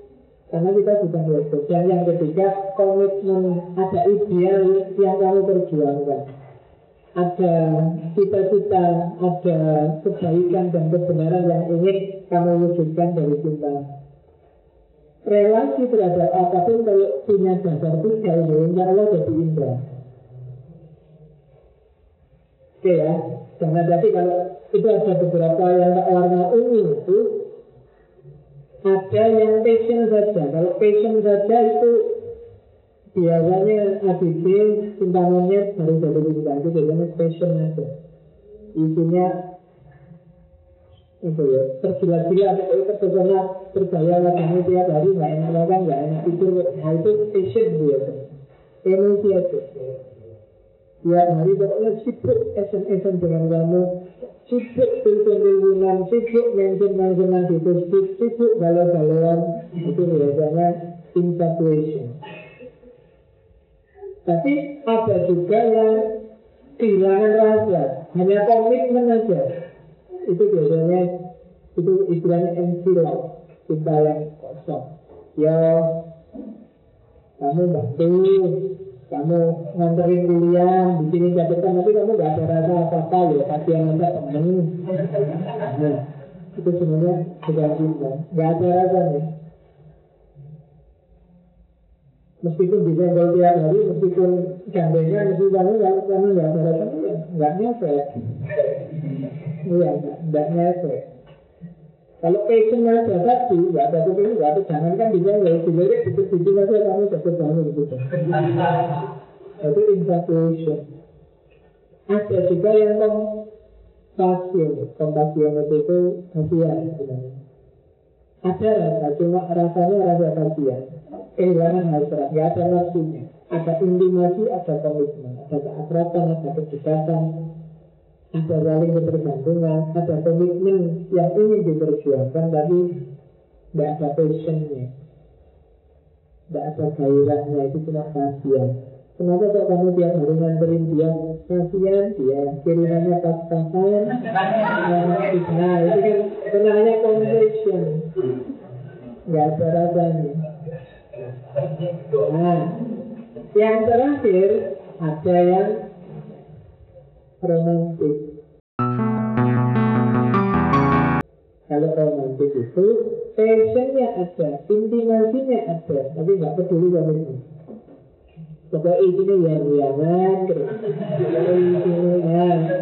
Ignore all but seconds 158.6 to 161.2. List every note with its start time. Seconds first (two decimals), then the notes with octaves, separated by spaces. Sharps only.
158.79 B2 E6
158.99 A3
159.18 A3
159.37 B2
159.57 B2
159.75 A3
159.95 B2
160.14 B2
160.34 G3 D6
160.53 E2
160.73 C#3 C#6
160.92 E2